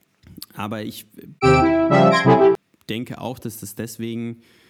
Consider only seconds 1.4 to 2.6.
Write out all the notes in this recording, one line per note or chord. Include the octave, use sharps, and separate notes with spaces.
D#2 C3 G4 E6 D7
E4
C#3 F3 G3 E5
C6 G#6 A#6 D7
C3 F#3 E4 G#4 A4
E4 G4